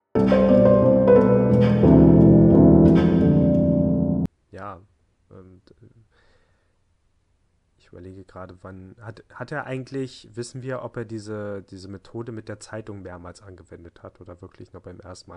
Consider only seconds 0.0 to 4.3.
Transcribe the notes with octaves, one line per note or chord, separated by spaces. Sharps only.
C2 A4
C5
B2 D5
C5
C2
B4
B2 A4
E1
D2 C3 E3
E1
D2 C3 E3
F1
D3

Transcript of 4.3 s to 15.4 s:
ja, und, äh, ich überlege gerade, wann hat, hat er eigentlich, wissen wir, ob er diese, diese Methode mit der Zeitung mehrmals angewendet hat oder wirklich nur beim ersten Mal?